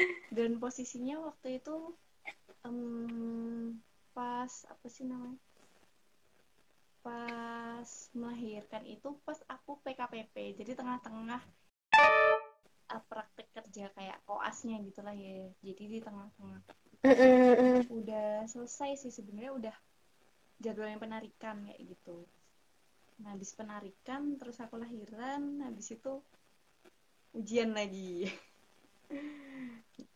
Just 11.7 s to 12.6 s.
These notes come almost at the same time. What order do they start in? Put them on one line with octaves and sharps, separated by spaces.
A5 D5 D#5 A4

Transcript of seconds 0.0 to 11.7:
Dan posisinya waktu itu um, pas apa sih namanya pas melahirkan itu pas aku PKPP jadi tengah-tengah